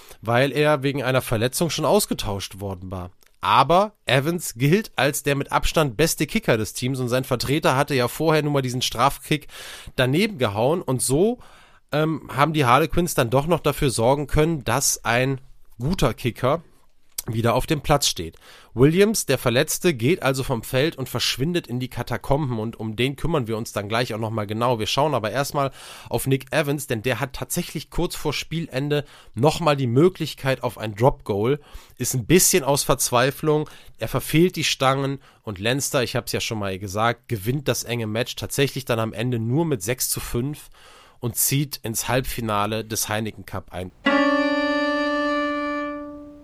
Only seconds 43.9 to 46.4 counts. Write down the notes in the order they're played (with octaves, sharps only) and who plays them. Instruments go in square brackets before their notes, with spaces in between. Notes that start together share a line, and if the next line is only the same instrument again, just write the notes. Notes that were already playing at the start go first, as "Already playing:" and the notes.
[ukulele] C#4 [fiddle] D4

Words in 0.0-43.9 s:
weil er wegen einer Verletzung schon ausgetauscht worden war. Aber Evans gilt als der mit Abstand beste Kicker des Teams und sein Vertreter hatte ja vorher nur mal diesen Strafkick daneben gehauen und so ähm, haben die Harlequins dann doch noch dafür sorgen können, dass ein guter Kicker wieder auf dem Platz steht. Williams, der Verletzte, geht also vom Feld und verschwindet in die Katakomben und um den kümmern wir uns dann gleich auch nochmal genau. Wir schauen aber erstmal auf Nick Evans, denn der hat tatsächlich kurz vor Spielende nochmal die Möglichkeit auf ein Drop Goal, ist ein bisschen aus Verzweiflung, er verfehlt die Stangen und Lenster, ich habe es ja schon mal gesagt, gewinnt das enge Match tatsächlich dann am Ende nur mit 6 zu 5 und zieht ins Halbfinale des Heineken Cup ein.